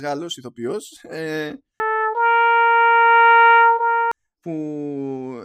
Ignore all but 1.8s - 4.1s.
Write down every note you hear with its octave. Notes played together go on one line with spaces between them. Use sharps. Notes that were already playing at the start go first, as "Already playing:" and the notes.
Already playing: A4
A#4
A#4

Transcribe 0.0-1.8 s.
Γάλλος ηθοποιός ε,